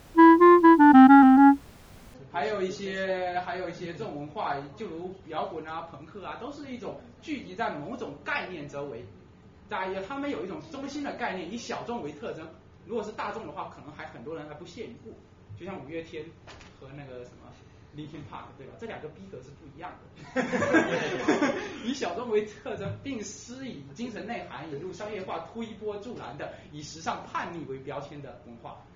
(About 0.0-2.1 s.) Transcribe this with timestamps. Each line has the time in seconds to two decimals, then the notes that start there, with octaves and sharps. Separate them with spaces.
0.17 E4
0.40 F4
0.63 E4
0.79 D4
0.94 C4
1.08 C#4
1.23 C4
1.37 C#4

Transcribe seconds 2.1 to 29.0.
还有一些还有一些这种文化，就如摇滚啊、朋克啊，都是一种聚集在某种概念周围，大约他们有一种中心的概念，以小众为特征。如果是大众的话，可能还很多人还不屑一顾，就像五月天和那个什么。Linkin Park 对吧？这两个逼格是不一样的。以小众为特征，并施以精神内涵，引入商业化，推波助澜的，以时尚叛逆为标签的文化。